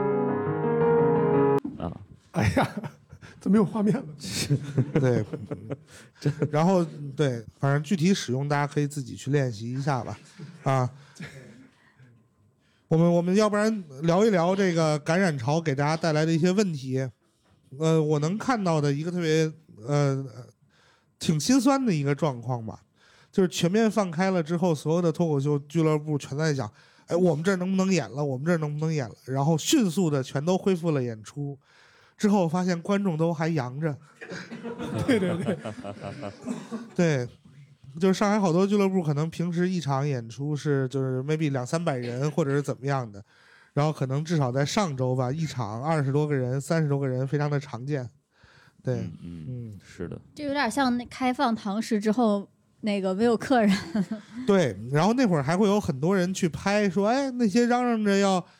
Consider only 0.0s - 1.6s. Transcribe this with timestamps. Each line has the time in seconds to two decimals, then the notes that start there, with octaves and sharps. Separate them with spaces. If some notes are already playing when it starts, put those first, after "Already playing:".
Already playing: C#3 G3 G#4
0.11 B3
0.28 G#2
0.46 D#3
0.63 A#3
0.81 E2 A#4
0.98 C#3
1.15 G#3
1.33 C#3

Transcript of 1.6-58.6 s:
啊。哎呀，怎么有画面了？对，然后对，反正具体使用大家可以自己去练习一下吧，啊。我们我们要不然聊一聊这个感染潮给大家带来的一些问题。呃，我能看到的一个特别呃挺心酸的一个状况吧，就是全面放开了之后，所有的脱口秀俱乐部全在讲，哎，我们这儿能不能演了？我们这儿能不能演了？然后迅速的全都恢复了演出。之后发现观众都还扬着，对 对对，对，就是上海好多俱乐部可能平时一场演出是就是 maybe 两三百人或者是怎么样的，然后可能至少在上周吧，一场二十多个人、三十多个人非常的常见。对，嗯嗯，是的，这有点像那开放堂食之后那个没有客人。对，然后那会儿还会有很多人去拍，说哎那些嚷嚷着要